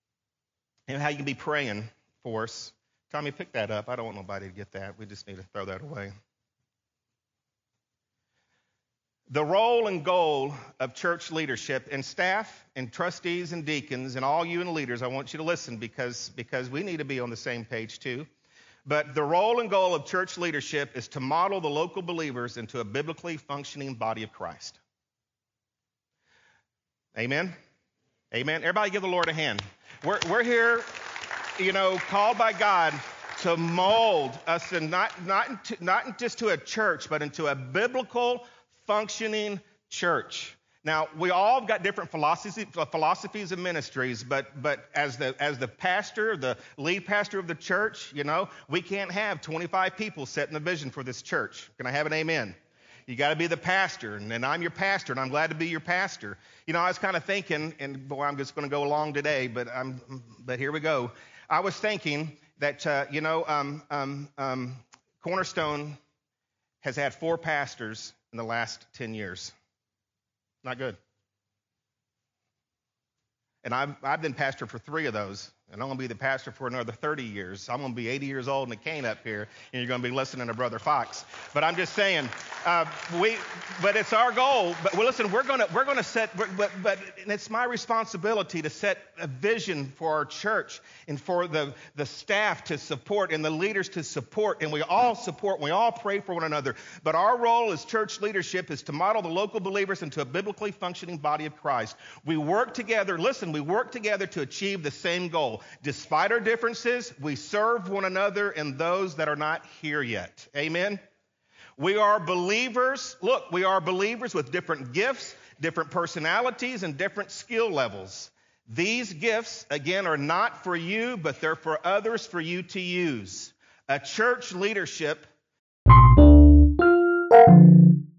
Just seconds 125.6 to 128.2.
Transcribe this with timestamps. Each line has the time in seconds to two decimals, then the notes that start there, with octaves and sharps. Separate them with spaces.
125.86 A1 B2 C6
126.17 D2 D4
126.79 F4 F6
127.31 A#4 F5 F#5
127.47 D3 F3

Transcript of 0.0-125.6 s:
and how you can be praying for us. Tommy, pick that up. I don't want nobody to get that. We just need to throw that away. The role and goal of church leadership and staff and trustees and deacons and all you and leaders, I want you to listen because, because we need to be on the same page too. But the role and goal of church leadership is to model the local believers into a biblically functioning body of Christ. Amen? Amen. Everybody give the Lord a hand. We're, we're here, you know, called by God to mold us and not, not, into, not just to a church, but into a biblical functioning church. Now, we all got different philosophies, philosophies and ministries, but, but as, the, as the pastor, the lead pastor of the church, you know, we can't have 25 people setting the vision for this church. Can I have an amen? You got to be the pastor, and, and I'm your pastor, and I'm glad to be your pastor. You know, I was kind of thinking, and boy, I'm just going to go along today, but I'm, but here we go. I was thinking that, uh, you know, um, um, um, Cornerstone has had four pastors in the last 10 years. Not good. And I've, I've been pastor for three of those, and I'm going to be the pastor for another 30 years. I'm going to be 80 years old in a cane up here, and you're going to be listening to Brother Fox. But I'm just saying, uh, we, but it's our goal. But well, listen, we're going to we're going to set, but but it's my responsibility to set a vision for our church and for the the staff to support and the leaders to support, and we all support. And we all pray for one another. But our role as church leadership is to model the local believers into a biblically functioning body of Christ. We work together. Listen, we work together to achieve the same goal. Despite our differences, we serve one another and those that are not here yet. Amen. We are believers. Look, we are believers with different gifts, different personalities, and different skill levels. These gifts, again, are not for you, but they're for others for you to use. A church leadership,